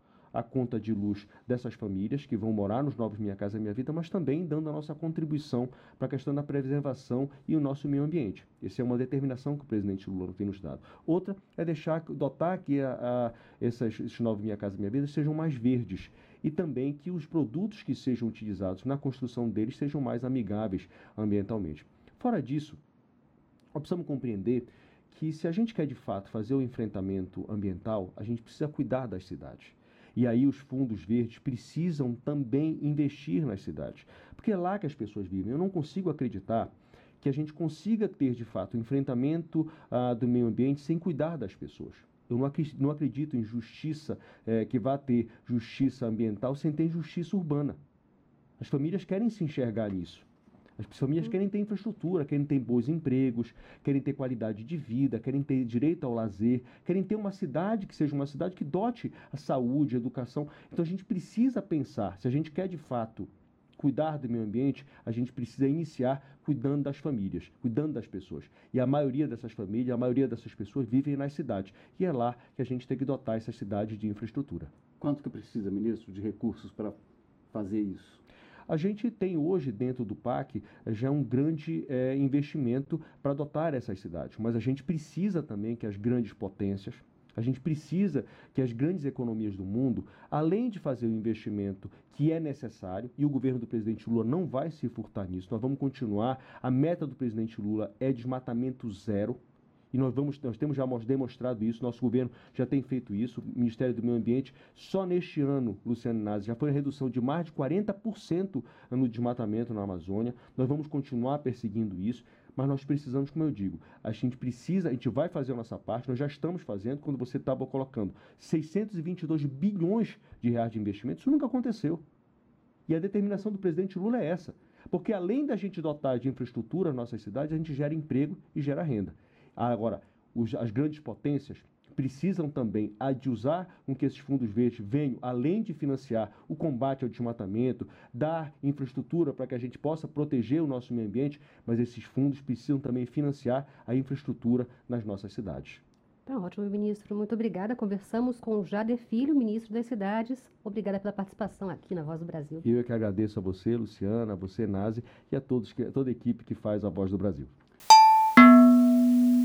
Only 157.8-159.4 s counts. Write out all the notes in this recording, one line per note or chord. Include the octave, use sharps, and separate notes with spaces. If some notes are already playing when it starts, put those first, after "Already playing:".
A5
B3